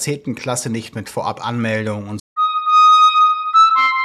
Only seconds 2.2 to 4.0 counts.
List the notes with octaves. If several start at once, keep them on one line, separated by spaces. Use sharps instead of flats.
D#6
D#6
E6
C6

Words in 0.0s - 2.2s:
10. Klasse nicht mit Vorab-Anmeldung und